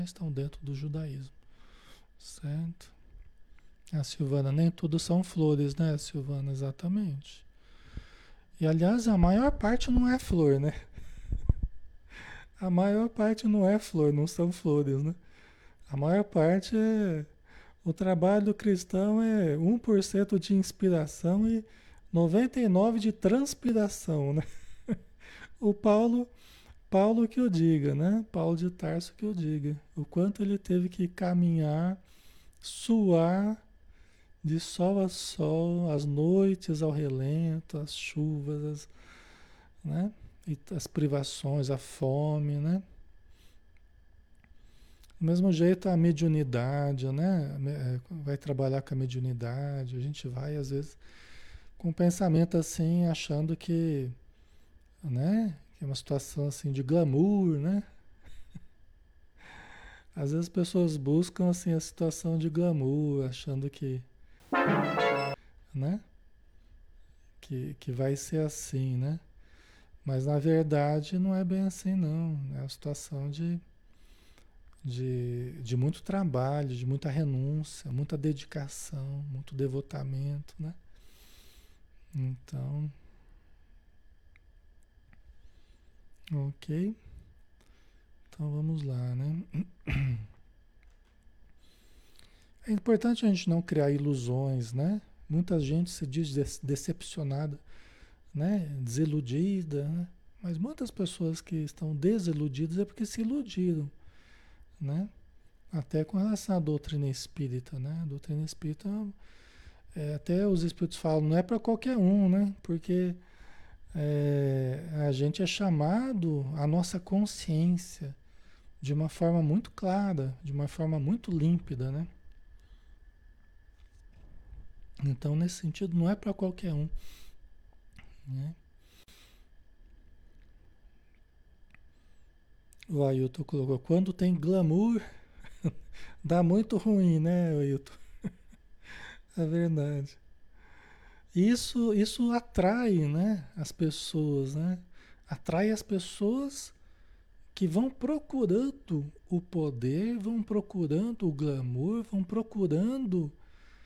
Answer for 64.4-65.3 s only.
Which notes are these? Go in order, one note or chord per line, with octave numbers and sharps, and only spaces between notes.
C4 C#4 D#4 F4 A4
D3 E3 G3 G#3
E5
A4 B4 C#5 F5
C#3 E7